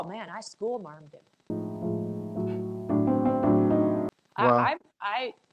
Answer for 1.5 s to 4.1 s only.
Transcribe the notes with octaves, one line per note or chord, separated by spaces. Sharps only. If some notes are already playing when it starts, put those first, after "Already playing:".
Already playing: A2 F3 G#3 D#4
A2 F3 G#3
A2 F#3
A2 F#3 D4
C4
C4
A2 F#3 D4
D#4